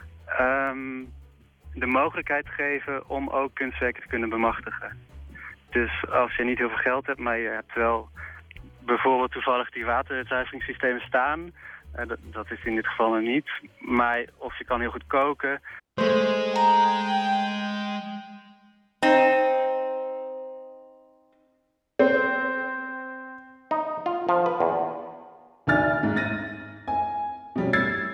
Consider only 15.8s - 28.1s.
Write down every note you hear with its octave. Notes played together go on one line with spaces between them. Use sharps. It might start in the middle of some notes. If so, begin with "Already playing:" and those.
G#3 A3 C5
G5 A#5
C4 D#4
C4
D#4
F4
F3
B4
E2
D2 D#3 D5 G#5 F6 A6
G#2
A6 A#6 D#7
G#5
B2 G3 C#4
E6 G#6 A6 C7